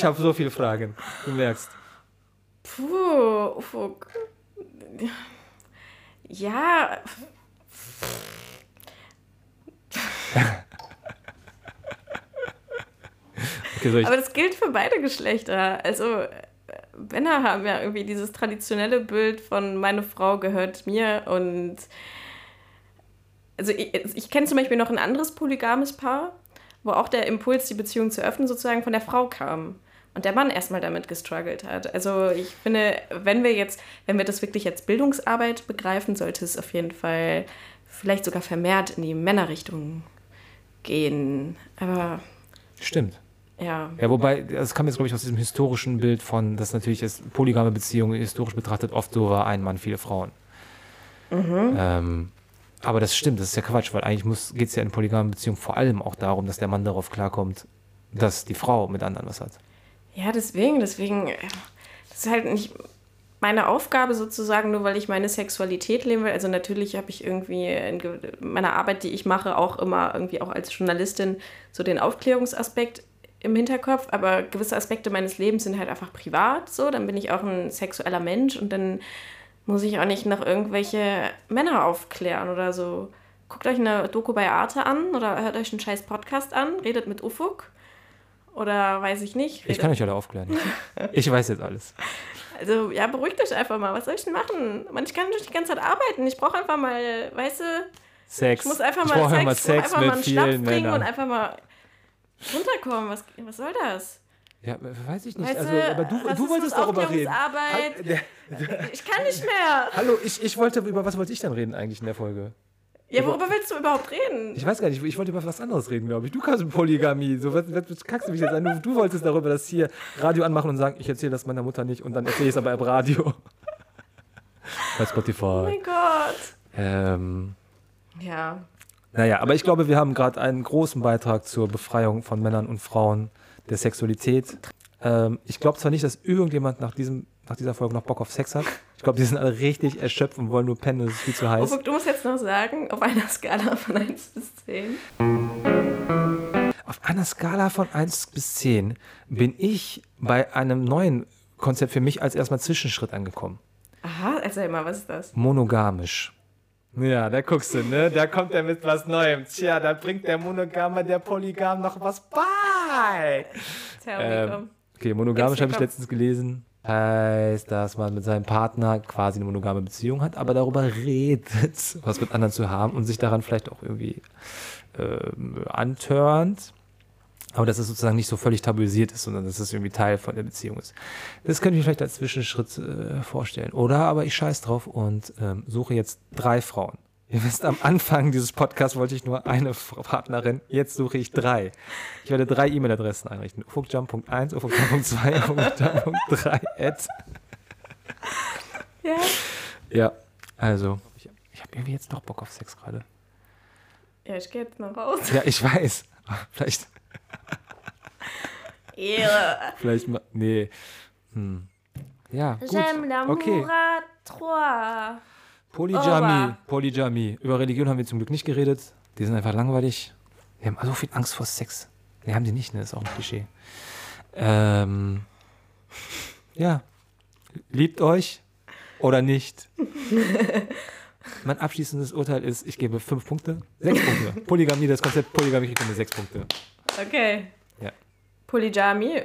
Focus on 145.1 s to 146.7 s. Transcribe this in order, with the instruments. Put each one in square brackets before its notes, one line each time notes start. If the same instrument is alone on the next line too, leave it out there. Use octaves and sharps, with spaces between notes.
[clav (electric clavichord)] A#2
F3 G#3 C#4
E3
G3 B3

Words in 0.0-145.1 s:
habe so viele Fragen, du merkst. Puh, fuck. Ja. Okay, Aber das gilt für beide Geschlechter. Also Männer haben ja irgendwie dieses traditionelle Bild von meine Frau gehört mir und also ich, ich kenne zum Beispiel noch ein anderes polygames Paar, wo auch der Impuls, die Beziehung zu öffnen, sozusagen von der Frau kam. Und der Mann erstmal damit gestruggelt hat. Also ich finde, wenn wir jetzt, wenn wir das wirklich als Bildungsarbeit begreifen, sollte es auf jeden Fall vielleicht sogar vermehrt in die Männerrichtung gehen. Aber. Stimmt. Ja. Ja, wobei, das kam jetzt, glaube ich, aus diesem historischen Bild von, dass natürlich es polygame Beziehungen historisch betrachtet oft so war, ein Mann, viele Frauen. Mhm. Ähm, aber das stimmt, das ist ja Quatsch, weil eigentlich geht es ja in polygamen Beziehungen vor allem auch darum, dass der Mann darauf klarkommt, dass die Frau mit anderen was hat. Ja, deswegen, deswegen, das ist halt nicht meine Aufgabe sozusagen, nur weil ich meine Sexualität leben will. Also natürlich habe ich irgendwie in meiner Arbeit, die ich mache, auch immer irgendwie auch als Journalistin so den Aufklärungsaspekt im Hinterkopf, aber gewisse Aspekte meines Lebens sind halt einfach privat so. Dann bin ich auch ein sexueller Mensch und dann muss ich auch nicht noch irgendwelche Männer aufklären oder so. Guckt euch eine Doku bei Arte an oder hört euch einen scheiß Podcast an, redet mit Ufuk oder weiß ich nicht. Redet. Ich kann euch alle aufklären. ich weiß jetzt alles. Also ja, beruhigt euch einfach mal. Was soll ich denn machen? Man, ich kann nicht die ganze Zeit arbeiten. Ich brauche einfach mal, weißt du, Sex. Ich muss einfach mal, ich Sex, mal Sex einfach mit mal einen vielen Schnaps trinken und einfach mal runterkommen. Was, was soll das? Ja, weiß ich nicht. Weißt also, aber du, du wolltest darüber reden. Ich kann nicht mehr. Hallo, ich, ich wollte, über was wollte ich dann reden eigentlich in der Folge? Ja, worüber willst du überhaupt reden? Ich weiß gar nicht, ich wollte über was anderes reden, glaube ich. Du kannst Polygamie. So, was, was kackst du mich jetzt an? Du, du wolltest darüber, dass hier Radio anmachen und sagen, ich erzähle das meiner Mutter nicht und dann erzähle ich es aber im Radio. Bei Spotify. Oh mein Gott. Ähm, Ja. Naja, aber ich glaube, wir haben gerade einen großen Beitrag zur Befreiung von Männern und Frauen der Sexualität. Ähm, ich glaube zwar nicht, dass irgendjemand nach, diesem, nach dieser Folge noch Bock auf Sex hat. Ich glaube, die sind alle richtig erschöpft und wollen nur pennen, es ist viel zu heiß. Ufuk, du musst jetzt noch sagen, auf einer Skala von 1 bis 10.